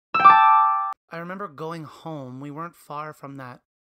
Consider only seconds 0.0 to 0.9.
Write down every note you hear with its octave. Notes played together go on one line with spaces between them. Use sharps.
E6
G5
D6
A5